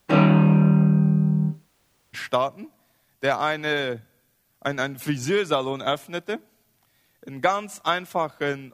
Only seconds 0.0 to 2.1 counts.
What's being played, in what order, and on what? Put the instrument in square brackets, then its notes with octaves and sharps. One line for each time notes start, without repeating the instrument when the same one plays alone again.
[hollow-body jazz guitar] D#3 G3 C#4 D#4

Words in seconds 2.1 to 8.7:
Staaten, der eine, ein, einen Friseursalon öffnete, in ganz einfachen